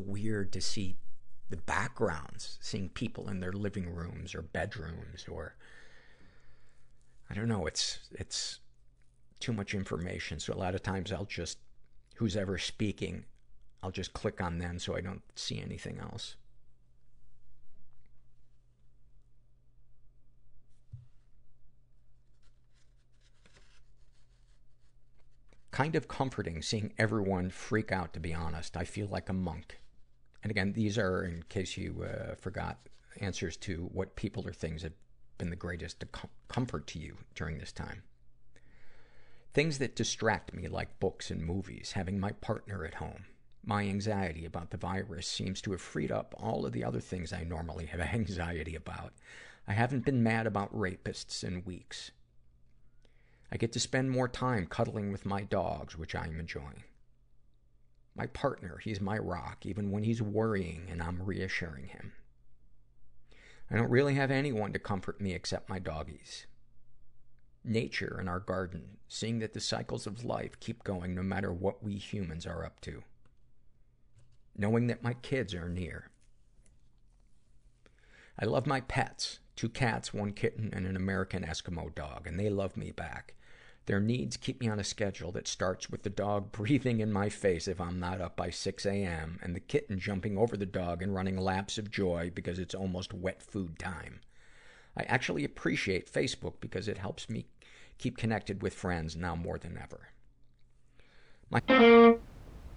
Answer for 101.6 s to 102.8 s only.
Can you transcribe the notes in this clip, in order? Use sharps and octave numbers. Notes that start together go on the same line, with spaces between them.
C4
A#3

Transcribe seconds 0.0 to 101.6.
weird to see the backgrounds, seeing people in their living rooms or bedrooms or, I don't know, it's, it's too much information. So a lot of times I'll just, who's ever speaking, I'll just click on them so I don't see anything else. Kind of comforting seeing everyone freak out, to be honest. I feel like a monk. And again, these are, in case you uh, forgot, answers to what people or things have been the greatest com- comfort to you during this time. Things that distract me, like books and movies, having my partner at home. My anxiety about the virus seems to have freed up all of the other things I normally have anxiety about. I haven't been mad about rapists in weeks. I get to spend more time cuddling with my dogs, which I am enjoying. My partner, he's my rock, even when he's worrying and I'm reassuring him. I don't really have anyone to comfort me except my doggies. Nature and our garden, seeing that the cycles of life keep going no matter what we humans are up to. Knowing that my kids are near. I love my pets. Two cats, one kitten, and an American Eskimo dog, and they love me back. Their needs keep me on a schedule that starts with the dog breathing in my face if I'm not up by 6 a.m., and the kitten jumping over the dog and running laps of joy because it's almost wet food time. I actually appreciate Facebook because it helps me keep connected with friends now more than ever. My